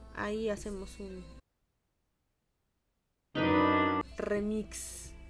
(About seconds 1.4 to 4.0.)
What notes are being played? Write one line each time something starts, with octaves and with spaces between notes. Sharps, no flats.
F#2 D4 D#4 B4 D#5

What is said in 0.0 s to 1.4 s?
ahí hacemos un